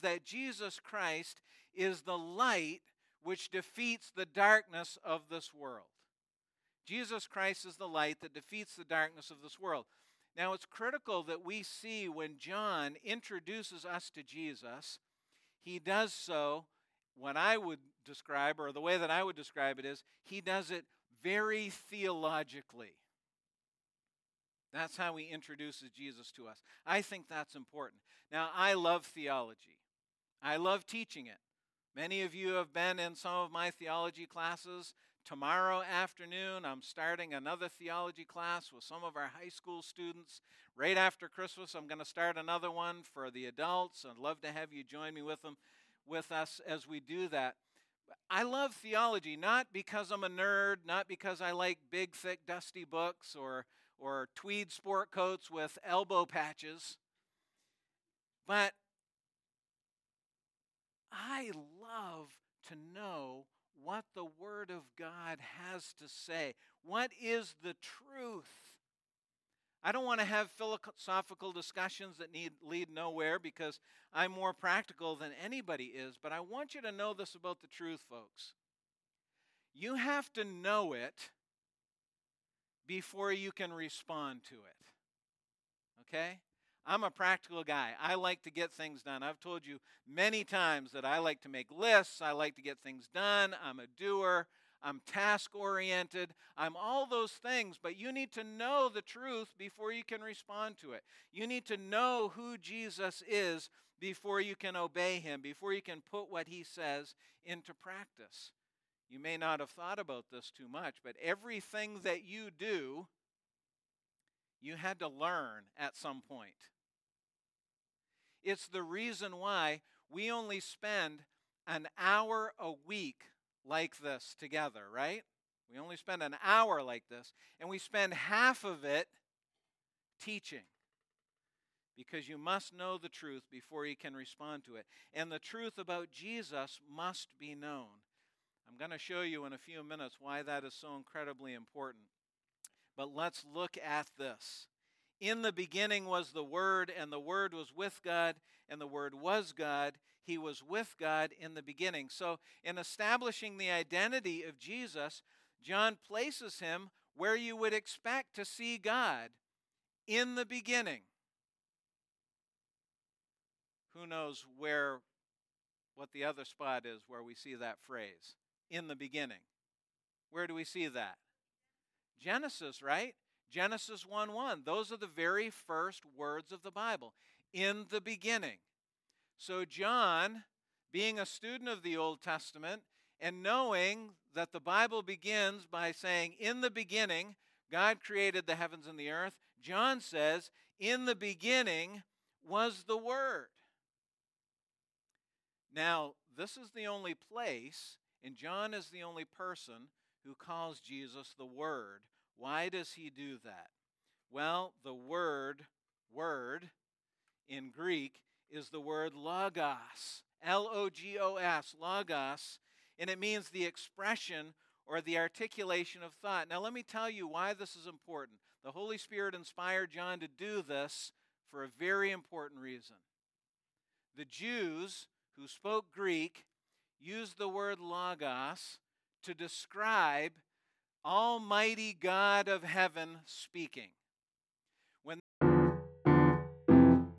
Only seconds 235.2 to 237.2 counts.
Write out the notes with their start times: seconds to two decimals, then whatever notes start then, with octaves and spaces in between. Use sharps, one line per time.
235.41 E2 D3 F3
236.05 E2 D3 F3
236.68 F2 C3 E3